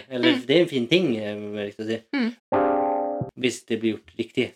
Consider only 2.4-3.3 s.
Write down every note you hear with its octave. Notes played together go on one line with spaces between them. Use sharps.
C4 D4 G4 G#4 F5